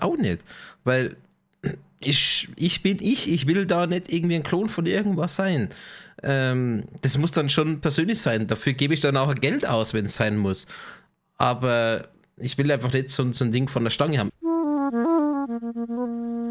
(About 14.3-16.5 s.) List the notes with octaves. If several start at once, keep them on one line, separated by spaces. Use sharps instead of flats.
E4
D4
C#4
A#3
E4
D4
C#4
A#3
A#3
A#3
A#3
B3
A#3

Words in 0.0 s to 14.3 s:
auch nicht. Weil ich, ich bin ich, ich will da nicht irgendwie ein Klon von irgendwas sein. Ähm, das muss dann schon persönlich sein. Dafür gebe ich dann auch Geld aus, wenn es sein muss. Aber ich will einfach nicht so, so ein Ding von der Stange haben.